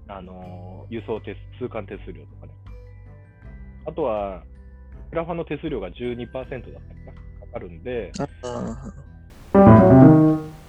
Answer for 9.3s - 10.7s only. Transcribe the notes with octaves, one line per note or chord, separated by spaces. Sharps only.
G3
A2
F#3
C3
D#3